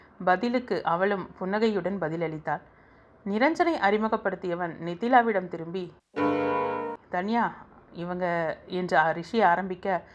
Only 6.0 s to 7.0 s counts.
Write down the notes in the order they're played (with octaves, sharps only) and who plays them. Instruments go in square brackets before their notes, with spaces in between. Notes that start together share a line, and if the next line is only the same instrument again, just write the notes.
[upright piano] G2 D3 [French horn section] G#3 A#3 B4 [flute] A#4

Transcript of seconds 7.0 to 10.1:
தன்யா இவங்க என்று ரிஷி ஆரம்பிக்க